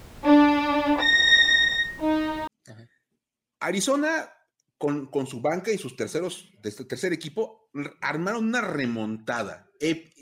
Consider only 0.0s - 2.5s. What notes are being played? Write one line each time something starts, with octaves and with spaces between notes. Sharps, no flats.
D4
A#6
D#4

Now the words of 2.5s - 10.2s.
Ajá. Arizona, con, con su banca y sus terceros, de este tercer equipo, armaron una remontada. Que